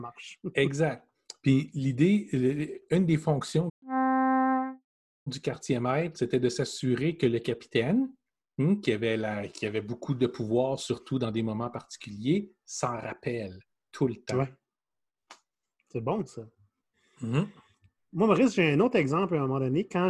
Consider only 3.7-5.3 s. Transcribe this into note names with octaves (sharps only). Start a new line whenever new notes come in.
C4